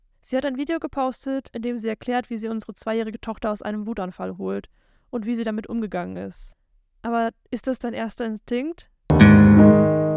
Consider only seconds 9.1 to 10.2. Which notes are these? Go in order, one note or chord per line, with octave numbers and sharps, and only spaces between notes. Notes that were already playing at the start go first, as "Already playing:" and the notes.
Already playing: F1 D#2 D3
G#2
D#3 G#3 D#4